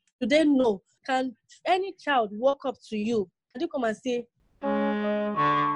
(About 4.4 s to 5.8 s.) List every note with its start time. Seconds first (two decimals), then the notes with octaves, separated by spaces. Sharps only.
4.63 G#3 C#4
5.03 D#5
5.37 D3 D4 C#6